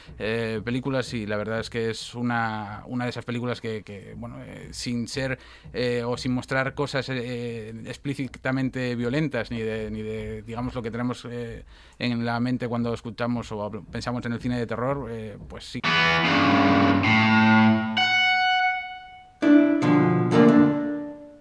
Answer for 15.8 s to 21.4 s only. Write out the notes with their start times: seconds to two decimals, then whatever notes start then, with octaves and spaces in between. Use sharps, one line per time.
15.85 E3 B3
16.25 G2 C#3
17.04 A2
17.98 F#5
19.42 D4 E4
19.82 B2 D3 F3
20.31 F2 D3 A3 A#3 D5
20.48 D4